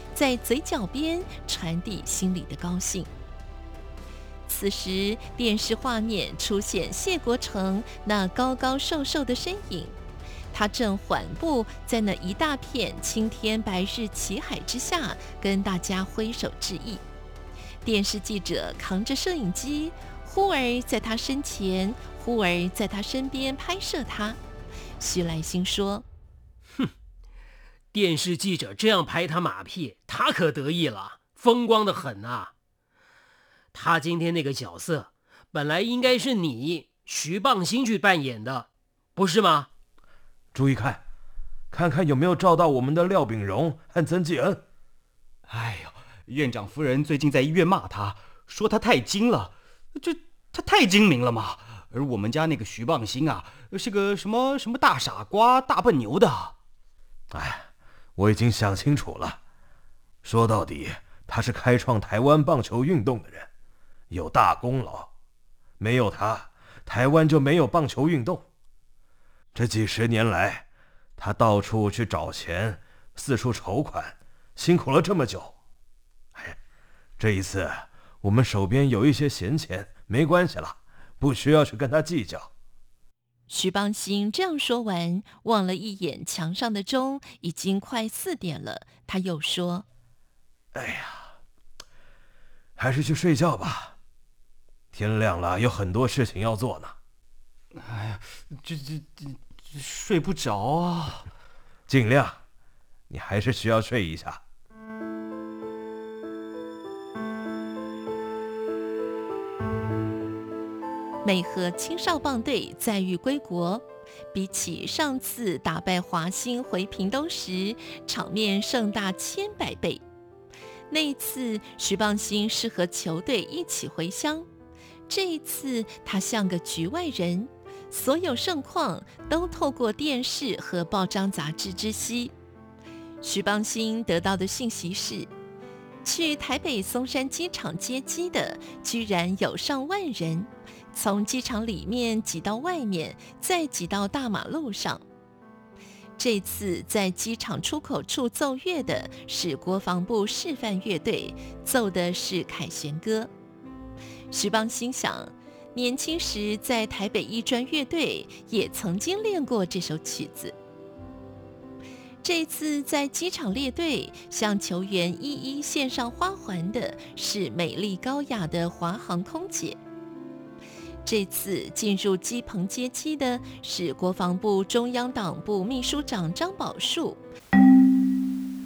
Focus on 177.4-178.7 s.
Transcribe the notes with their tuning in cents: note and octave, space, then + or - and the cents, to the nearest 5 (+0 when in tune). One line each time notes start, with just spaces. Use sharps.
G3 +0 C4 +0